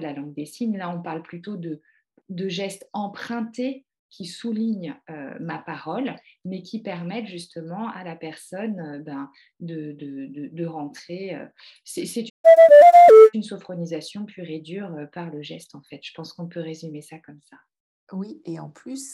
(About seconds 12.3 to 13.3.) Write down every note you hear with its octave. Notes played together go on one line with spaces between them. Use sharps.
E5
E5
D5
F5
F5
A4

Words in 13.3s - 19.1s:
une sophronisation pure et dure par le geste, en fait. Je pense qu'on peut résumer ça comme ça. Oui, et en plus,